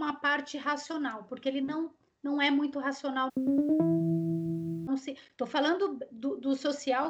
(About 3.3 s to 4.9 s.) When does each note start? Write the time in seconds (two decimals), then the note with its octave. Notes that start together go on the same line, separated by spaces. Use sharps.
3.37 C4
3.47 C#4
3.58 D4
3.69 D#4
3.80 E3 E4
4.00 E3